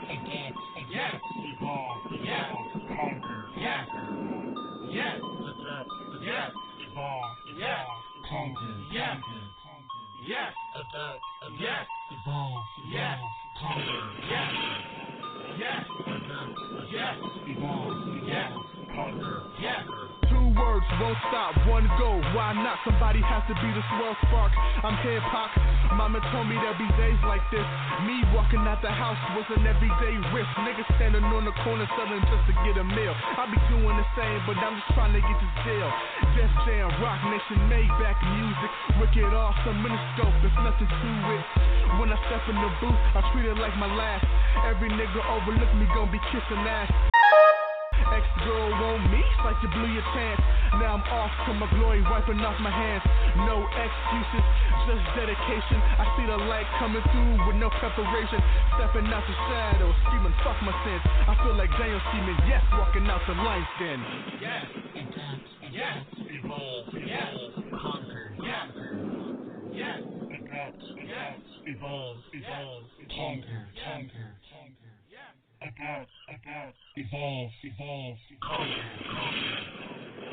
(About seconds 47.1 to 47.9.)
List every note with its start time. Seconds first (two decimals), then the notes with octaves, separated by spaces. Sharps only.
47.14 A#5
47.23 G#5
47.32 D#5